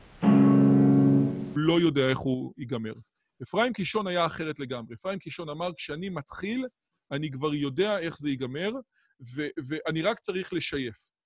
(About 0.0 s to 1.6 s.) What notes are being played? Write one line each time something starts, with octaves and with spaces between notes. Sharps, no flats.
A#2 C#3 F#3 G#3 A3 C#4